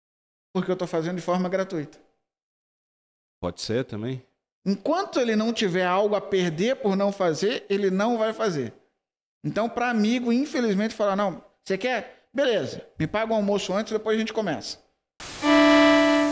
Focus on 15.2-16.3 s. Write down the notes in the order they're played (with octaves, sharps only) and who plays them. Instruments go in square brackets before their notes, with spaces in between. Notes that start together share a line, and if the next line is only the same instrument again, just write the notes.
[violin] D4 E4